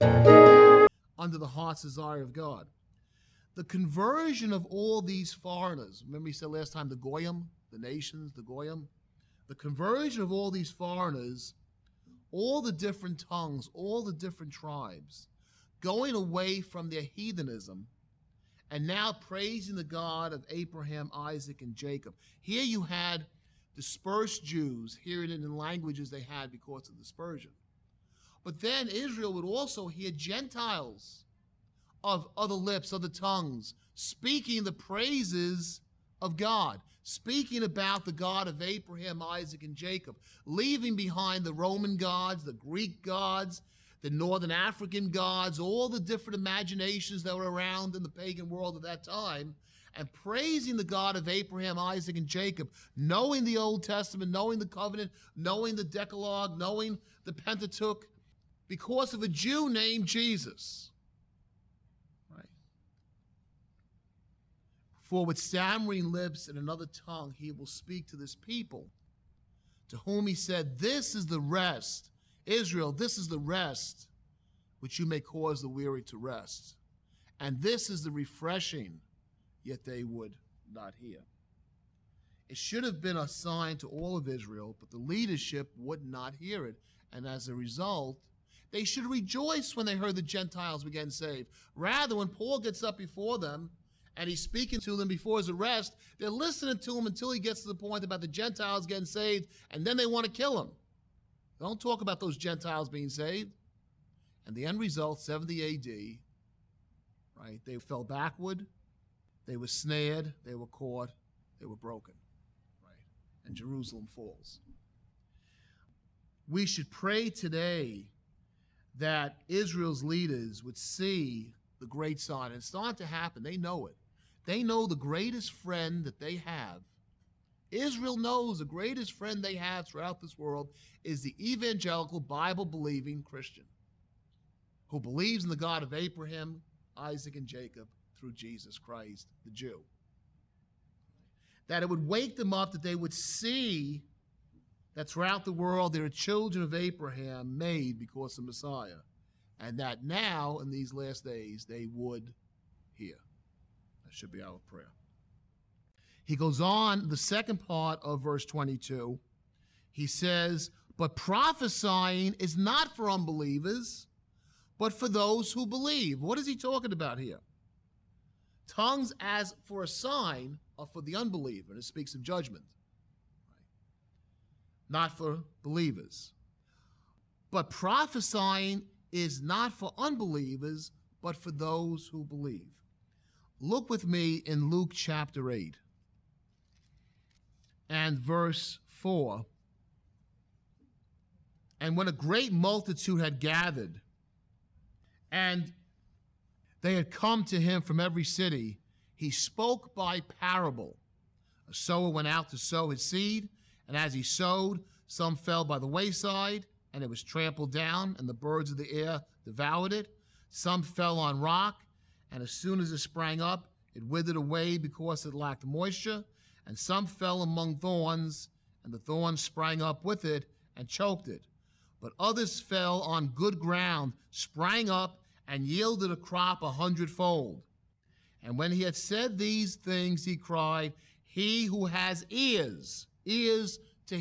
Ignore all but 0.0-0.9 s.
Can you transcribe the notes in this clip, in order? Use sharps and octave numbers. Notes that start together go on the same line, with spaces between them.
F2 A#2 D5
D#4 G#4 A#4 D5
C4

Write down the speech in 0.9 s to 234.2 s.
under the heart's desire of God. The conversion of all these foreigners, remember he said last time the Goyim, the nations, the Goyim, the conversion of all these foreigners, all the different tongues, all the different tribes, going away from their heathenism and now praising the God of Abraham, Isaac, and Jacob. Here you had dispersed Jews hearing it in languages they had because of dispersion. But then Israel would also hear Gentiles of other lips, other tongues, speaking the praises of God, speaking about the God of Abraham, Isaac, and Jacob, leaving behind the Roman gods, the Greek gods, the Northern African gods, all the different imaginations that were around in the pagan world at that time, and praising the God of Abraham, Isaac, and Jacob, knowing the Old Testament, knowing the covenant, knowing the Decalogue, knowing the Pentateuch, because of a Jew named Jesus. For with stammering lips and another tongue he will speak to this people, to whom he said, This is the rest. Israel, this is the rest which you may cause the weary to rest. And this is the refreshing, yet they would not hear. It should have been a sign to all of Israel, but the leadership would not hear it. And as a result, they should rejoice when they heard the Gentiles were getting saved. Rather, when Paul gets up before them and he's speaking to them before his arrest, they're listening to him until he gets to the point about the Gentiles getting saved, and then they want to kill him. Don't talk about those Gentiles being saved. And the end result, 70 AD, right? They fell backward, they were snared, they were caught, they were broken, right? And Jerusalem falls. We should pray today that Israel's leaders would see the great sign. And it's starting to happen. They know it. They know the greatest friend that they have. Israel knows the greatest friend they have throughout this world is the evangelical, Bible believing Christian who believes in the God of Abraham, Isaac, and Jacob through Jesus Christ, the Jew. That it would wake them up, that they would see that throughout the world there are children of Abraham made because of Messiah, and that now, in these last days, they would hear. That should be our prayer. He goes on, the second part of verse 22. He says, But prophesying is not for unbelievers, but for those who believe. What is he talking about here? Tongues, as for a sign, are for the unbeliever, and it speaks of judgment, right? not for believers. But prophesying is not for unbelievers, but for those who believe. Look with me in Luke chapter 8 and verse 4. And when a great multitude had gathered, and they had come to him from every city, he spoke by parable. A sower went out to sow his seed, and as he sowed, some fell by the wayside, and it was trampled down, and the birds of the air devoured it. Some fell on rock, and as soon as it sprang up, it withered away because it lacked moisture. And some fell among thorns, and the thorns sprang up with it and choked it. But others fell on good ground, sprang up, and yielded a crop a hundredfold. And when he had said these things, he cried, He who has ears, ears to